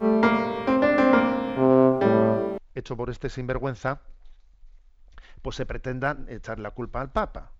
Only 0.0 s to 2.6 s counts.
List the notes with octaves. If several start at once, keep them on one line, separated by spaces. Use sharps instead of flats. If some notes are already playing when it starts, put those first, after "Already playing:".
Already playing: G3 A3
A#3
C4
D4
C4
A#3
C3
A2 G3